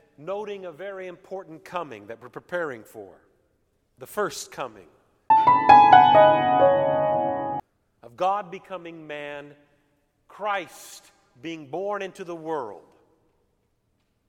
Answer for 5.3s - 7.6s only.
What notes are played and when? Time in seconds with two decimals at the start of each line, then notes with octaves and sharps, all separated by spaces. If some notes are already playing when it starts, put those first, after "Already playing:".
Already playing: A5
5.47 B5
5.69 G#5
5.93 F#5
6.15 D#5
6.60 C#5